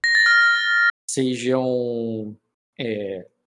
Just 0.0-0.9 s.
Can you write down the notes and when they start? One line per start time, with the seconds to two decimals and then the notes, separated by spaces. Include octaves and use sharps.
0.04 A#6
0.15 A6
0.26 F6